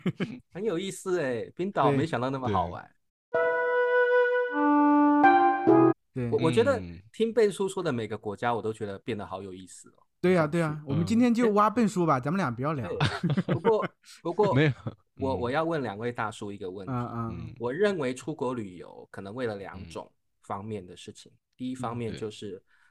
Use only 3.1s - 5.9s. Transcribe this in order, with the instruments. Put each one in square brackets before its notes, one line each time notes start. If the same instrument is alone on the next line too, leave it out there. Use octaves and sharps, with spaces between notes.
[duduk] B4 [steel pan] E5
[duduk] D4
[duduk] F4 [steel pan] G5
[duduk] C3 [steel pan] E4 F#4 G#4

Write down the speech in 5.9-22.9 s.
对我我觉得嗯听贝叔说的每个国家，我都觉得变得好有意思哦。对呀对呀，我们今天就挖笨叔吧，咱们俩不要聊。对，不过不过没有，我嗯我要问两位大叔一个问题。嗯嗯嗯我认为出国旅游可能为了两嗯种方面的事情，第一方面就是